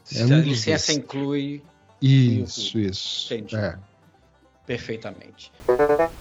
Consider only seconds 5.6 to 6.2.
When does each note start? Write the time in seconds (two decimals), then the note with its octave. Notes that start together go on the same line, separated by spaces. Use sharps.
5.68 B2
5.79 D3
5.89 D3
5.99 E3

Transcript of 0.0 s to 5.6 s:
Se é a um dos licença inclui Isso, isso. Entendi. É. perfeitamente.